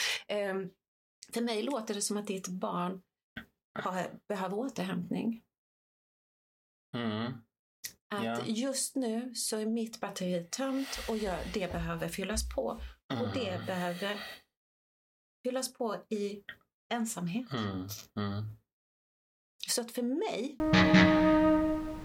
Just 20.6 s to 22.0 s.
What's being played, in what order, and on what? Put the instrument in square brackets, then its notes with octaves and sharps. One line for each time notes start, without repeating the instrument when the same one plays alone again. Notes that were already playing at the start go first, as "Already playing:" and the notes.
Already playing: [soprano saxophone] D#4
[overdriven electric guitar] F#2
F#2